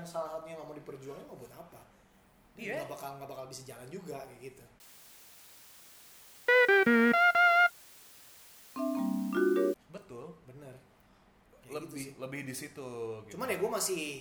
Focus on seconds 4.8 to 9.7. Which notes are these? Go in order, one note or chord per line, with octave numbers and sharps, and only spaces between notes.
B4
G4
A#3
F5
F5
C4 D4 E5
G3 A#3 C4
D4 F4 F#4
D4 G4 A#4 C#5 D6